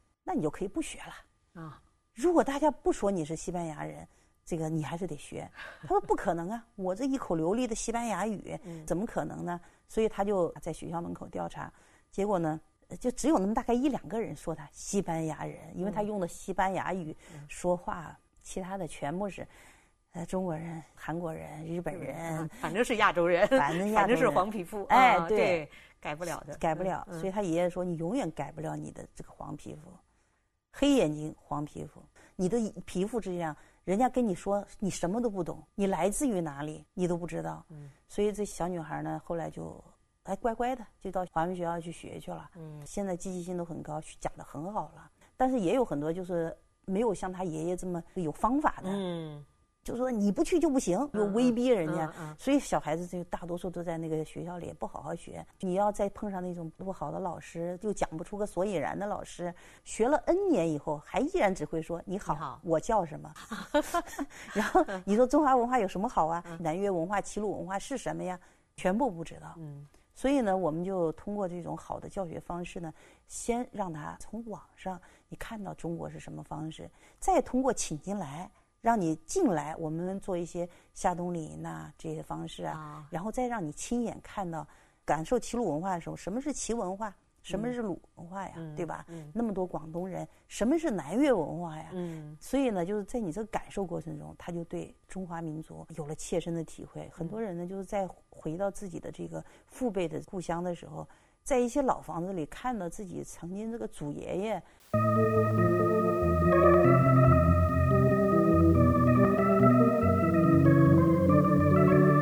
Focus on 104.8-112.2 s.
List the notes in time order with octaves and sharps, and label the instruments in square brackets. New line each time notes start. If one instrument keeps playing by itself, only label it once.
[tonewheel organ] A2 D#5
A3
A2
F3 D#5
A3
F3
E2
F3
C#5
F3 D5
D#5
C3 E5
C3
D#5
E2 E5
D#5
F2
C3
G3
G3
E3
F2
B2 D5
B2
D#5
G3 D5
D#5
G3 E5
B2 E5
D#5
A#3
F#2 E5
E3
D#5
C#3
E3 C#5
F#2
C5
F#2
D3 D5
D3 D5
D5
F#3
E5
C#5
D3 D5